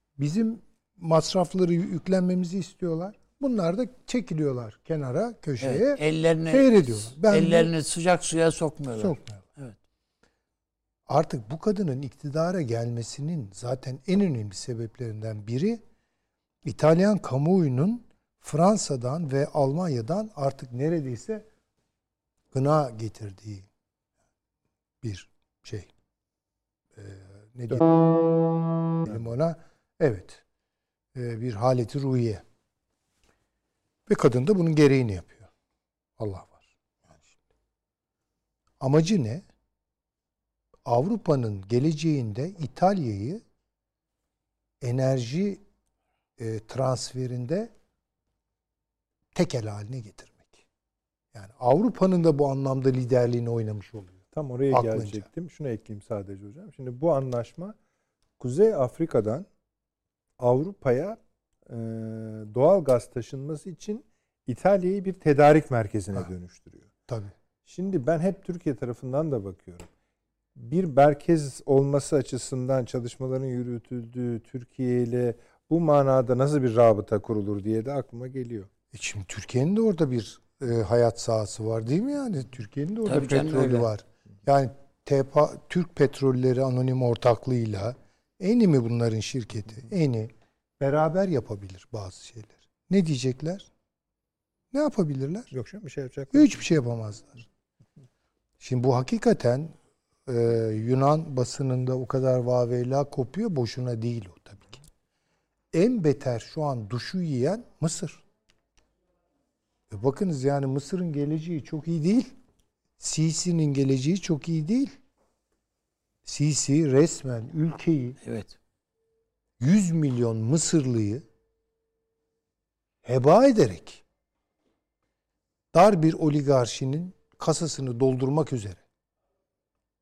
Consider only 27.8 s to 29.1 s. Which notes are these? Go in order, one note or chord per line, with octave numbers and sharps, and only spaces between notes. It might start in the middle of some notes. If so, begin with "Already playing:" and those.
Already playing: E3
E3